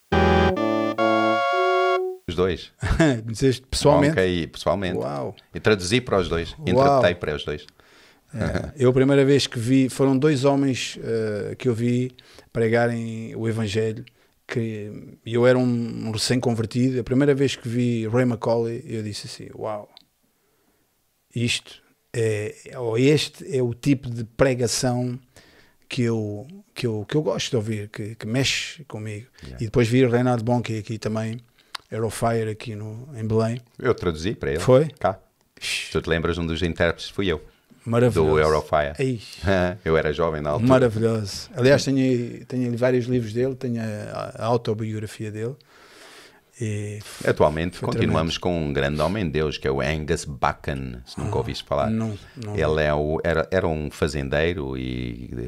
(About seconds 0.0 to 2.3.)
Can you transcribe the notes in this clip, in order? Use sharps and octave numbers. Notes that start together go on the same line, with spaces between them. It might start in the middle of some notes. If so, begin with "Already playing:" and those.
E2 F#3 G#3 G4
A2 D4
A2 C#5 F5
F#4